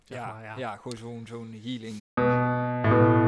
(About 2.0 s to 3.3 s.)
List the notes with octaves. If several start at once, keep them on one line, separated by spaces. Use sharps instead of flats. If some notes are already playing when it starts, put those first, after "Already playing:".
B2
A2
B2